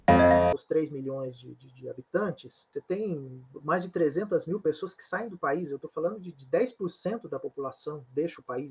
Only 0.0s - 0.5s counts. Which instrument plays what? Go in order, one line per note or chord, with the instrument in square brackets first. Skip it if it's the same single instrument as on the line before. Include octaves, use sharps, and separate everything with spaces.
[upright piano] F2 [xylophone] F5
[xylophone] D#5
F5